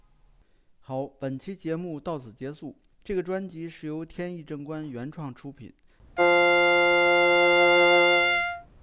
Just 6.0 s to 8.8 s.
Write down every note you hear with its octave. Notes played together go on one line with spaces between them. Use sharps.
F3 F5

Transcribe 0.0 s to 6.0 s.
好，本期节目到此结束。这个专辑是由天意正观原创出品，